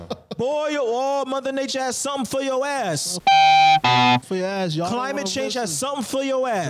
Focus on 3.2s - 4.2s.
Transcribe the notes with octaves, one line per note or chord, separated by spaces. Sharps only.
D#3 G5
B2